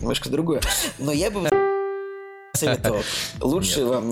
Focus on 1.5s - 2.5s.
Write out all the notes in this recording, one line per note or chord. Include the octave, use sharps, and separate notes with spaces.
G4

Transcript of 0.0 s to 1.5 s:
немножко другое. Но я бы